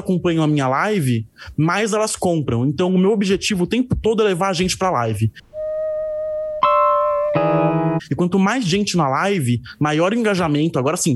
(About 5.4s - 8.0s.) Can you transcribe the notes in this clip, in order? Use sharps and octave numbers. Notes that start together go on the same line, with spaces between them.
D#5
D5 C6 C#6 E6
D#3 E3 G#4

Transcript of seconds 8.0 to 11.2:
E quanto mais gente na live, maior o engajamento, agora sim,